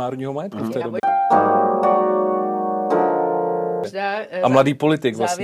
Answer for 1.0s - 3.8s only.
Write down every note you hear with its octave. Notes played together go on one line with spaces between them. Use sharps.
F5 G5
G#2 F#3 G3 A#3
F#4 C#5 D5
D3 F3 G#3 A#4